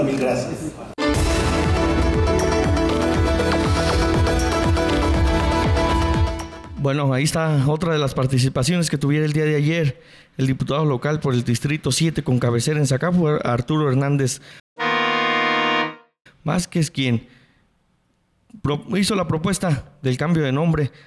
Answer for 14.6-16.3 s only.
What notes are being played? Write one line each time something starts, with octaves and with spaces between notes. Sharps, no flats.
D#3 A#3 B3 F4 A#4